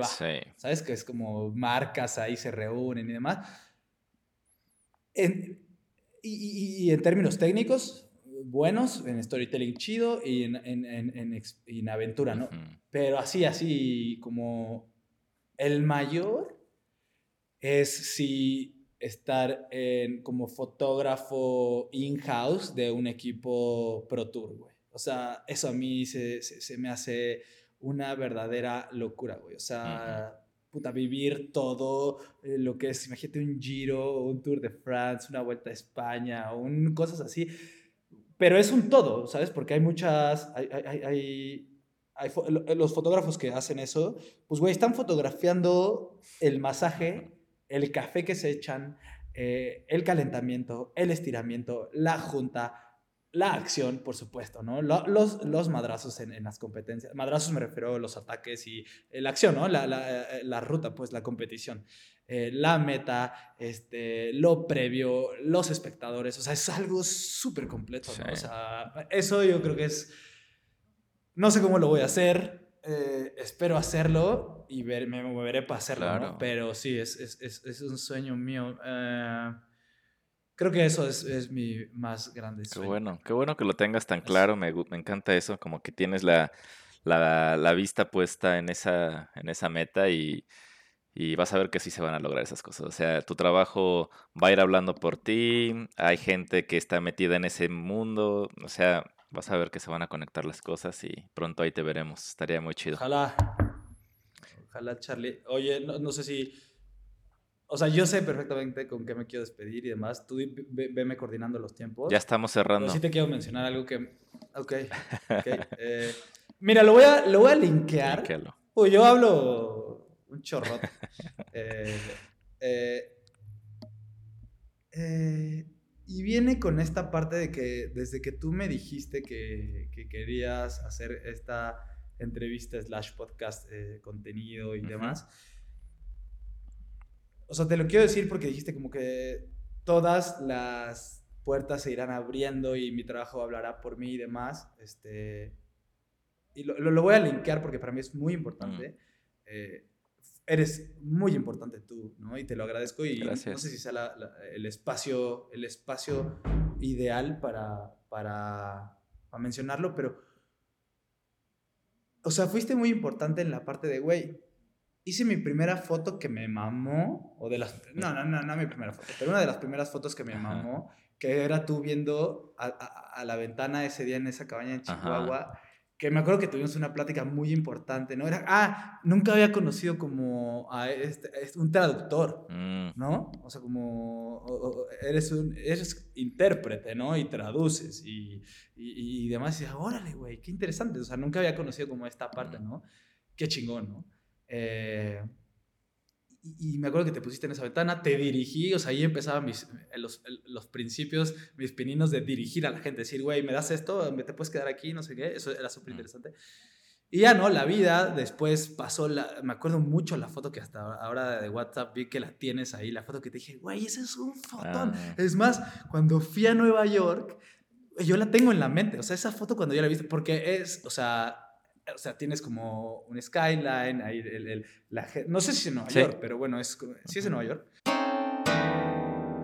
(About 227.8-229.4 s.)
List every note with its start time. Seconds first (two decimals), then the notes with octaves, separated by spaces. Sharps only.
227.86 C4 C#4 D#4 A4 C#5 E5
228.46 E2 D#3 G3 A3 B4 D#5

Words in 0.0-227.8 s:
¿Sabes? Que es como marcas ahí se reúnen y demás. y, en términos técnicos, buenos, en storytelling chido y en, en, aventura, ¿no? Pero así, así como el mayor es si estar en, como fotógrafo in-house de un equipo Pro Tour, güey. O sea, eso a mí se, se me hace una verdadera locura, güey. O sea, puta, vivir todo eh, lo que es, imagínate un Giro, un Tour de France, una Vuelta a España, un, cosas así. Pero es un todo, ¿sabes? Porque hay muchas, hay, hay, hay, los fotógrafos que hacen eso, pues, güey, están fotografiando el masaje, el café que se echan, eh, el calentamiento, el estiramiento, la junta, la acción, por supuesto, ¿no? Los, los madrazos en, las competencias. Madrazos me refiero a los ataques y eh, la acción, ¿no? La, la, eh, la ruta, pues la competición. Eh, la meta, este, lo previo, los espectadores. O sea, es algo súper completo, ¿no? O sea, eso yo creo que es... No sé cómo lo voy a hacer. espero hacerlo y ver, me moveré para hacerlo, ¿no? Pero sí, es, es, es, es un sueño mío. Creo que eso es, es mi más grande sueño. Qué bueno, qué bueno que lo tengas tan claro, me, me encanta eso, como que tienes la, la, la, vista puesta en esa, en esa meta y, y vas a ver que sí se van a lograr esas cosas. O sea, tu trabajo va a ir hablando por ti, hay gente que está metida en ese mundo, o sea, vas a ver que se van a conectar las cosas y pronto ahí te veremos. Estaría muy chido. Ojalá. Ojalá, Charlie. Oye, no, no sé si o sea, yo sé perfectamente con qué me quiero despedir y demás. Tú veme coordinando los tiempos. Ya estamos cerrando. Pero sí te quiero mencionar algo que... Ok, eh, mira, lo voy a, lo voy a linkear. Uy, yo hablo un chorro. Eh, eh, y viene con esta parte de que desde que tú me dijiste que, que querías hacer esta entrevista slash podcast contenido y demás o sea, te lo quiero decir porque dijiste como que todas las puertas se irán abriendo y mi trabajo hablará por mí y demás. Este, y lo, lo, voy a linkear porque para mí es muy importante. Eh, eres muy importante tú, ¿no? Y te lo agradezco y no sé si sea el, espacio, el espacio ideal para, para, para mencionarlo, pero, o sea, fuiste muy importante en la parte de, güey, hice mi primera foto que me mamó, o de las, no, no, no, no mi primera foto, pero una de las primeras fotos que me mamó, que era tú viendo a, la ventana ese día en esa cabaña en Chihuahua que me acuerdo que tuvimos una plática muy importante, ¿no? Era, ah, nunca había conocido como a este, este un traductor, Mm, ¿no? O sea, como o- o- eres un eres intérprete, ¿no? Y traduces y, y, y demás. Y decía, órale, güey, qué interesante. O sea, nunca había conocido como esta parte, ¿no? Qué chingón, ¿no? Eh, y, y me acuerdo que te pusiste en esa ventana, te dirigí, o sea, ahí empezaban mis, los, los principios, mis pininos de dirigir a la gente, decir, güey, ¿me das esto? ¿Me te puedes quedar aquí? No sé qué, eso era súper interesante. Y ya, ¿no? La vida después pasó, la, me acuerdo mucho la foto que hasta ahora de WhatsApp vi que la tienes ahí, la foto que te dije, güey, ese es un fotón. Ah. Es más, cuando fui a Nueva York, yo la tengo en la mente, o sea, esa foto cuando yo la viste, porque es, o sea, o sea, tienes como un skyline, ahí el, el- la no sé si es en Nueva Sí. York, pero bueno, es, ¿sí es en Nueva York?